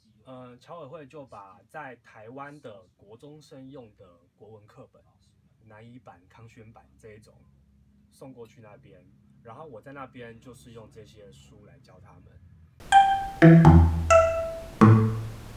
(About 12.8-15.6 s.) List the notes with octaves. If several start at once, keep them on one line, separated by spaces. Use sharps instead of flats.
G5
E3
E2
E5
A2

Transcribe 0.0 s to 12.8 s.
呃，侨委会就把在台湾的国中生用的国文课本，南一版、康轩版这一种。送过去那边，然后我在那边就是用这些书来教他们。